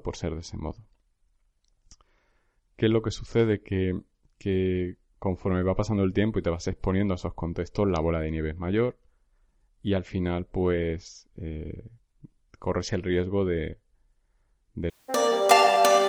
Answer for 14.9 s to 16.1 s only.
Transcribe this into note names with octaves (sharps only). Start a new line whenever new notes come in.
C4
A#3 D5
G3
G3 F5 A5 D6
G3
D5